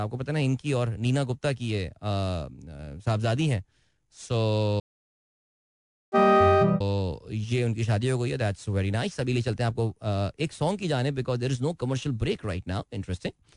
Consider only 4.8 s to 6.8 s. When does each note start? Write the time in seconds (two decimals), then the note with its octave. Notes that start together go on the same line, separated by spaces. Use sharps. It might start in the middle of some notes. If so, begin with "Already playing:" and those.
6.14 G3 A#3 G4 D#5
6.40 F#2
6.60 B2 E3 G3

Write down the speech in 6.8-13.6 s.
so, ये उनकी शादी हो गई है। दैट्स वेरी नाइस अभी ले चलते हैं आपको एक सॉन्ग की जाने because there is no commercial break right now interesting